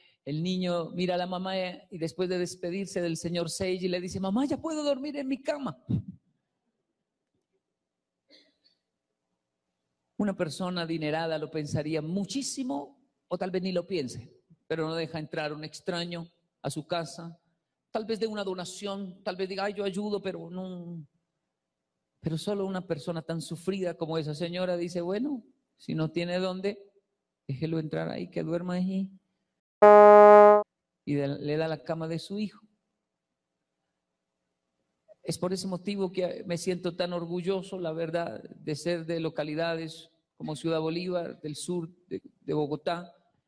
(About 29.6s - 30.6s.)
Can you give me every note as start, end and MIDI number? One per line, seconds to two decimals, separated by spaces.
29.82 30.58 56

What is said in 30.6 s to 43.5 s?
Y le da la cama de su hijo. Es por ese motivo que me siento tan orgulloso, la verdad, de ser de localidades como Ciudad Bolívar, del sur de, de Bogotá,